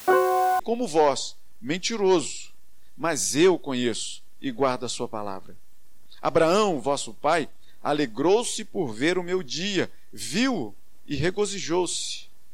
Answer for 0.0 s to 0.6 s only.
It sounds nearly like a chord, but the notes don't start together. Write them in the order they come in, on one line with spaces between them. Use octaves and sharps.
F#4 F#5 C5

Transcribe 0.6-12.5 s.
como vós, mentiroso. Mas eu o conheço e guardo a sua palavra. Abraão, vosso pai, alegrou-se por ver o meu dia, viu e regozijou-se.